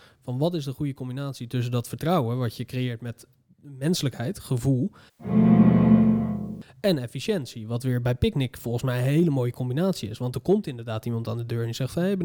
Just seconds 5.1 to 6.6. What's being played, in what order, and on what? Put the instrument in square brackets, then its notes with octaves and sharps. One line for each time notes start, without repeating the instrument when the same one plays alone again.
[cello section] D#2 B2 F3 G#3 A3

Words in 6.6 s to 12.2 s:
en efficiëntie. Wat weer bij Picnic volgens mij een hele mooie combinatie is. Want er komt inderdaad iemand aan de deur en die zegt van, hey, heb je